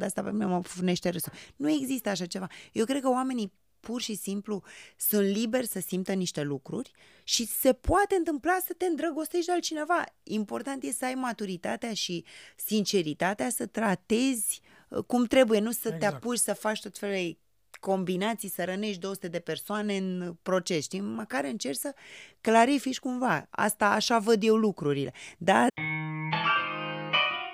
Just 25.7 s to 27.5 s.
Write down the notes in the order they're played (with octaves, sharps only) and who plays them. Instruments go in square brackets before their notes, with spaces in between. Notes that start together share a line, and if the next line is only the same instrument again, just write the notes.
[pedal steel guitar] D#3
E3 G#3 A5
E4 D6 F6 G6
D#3 G#3 D#4 F4 C5
F#4 D5 D#5 B5
F4 F#4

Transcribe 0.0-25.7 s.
asta pe mine mă furnește râsul. Nu există așa ceva. Eu cred că oamenii pur și simplu sunt liberi să simtă niște lucruri și se poate întâmpla să te îndrăgostești de altcineva. Important e să ai maturitatea și sinceritatea să tratezi uh, cum trebuie, nu să te Exact. apuci să faci tot felul de combinații, să rănești 200 de persoane în proces, știi? Măcar încerci să clarifici cumva. Asta așa văd eu lucrurile. Da,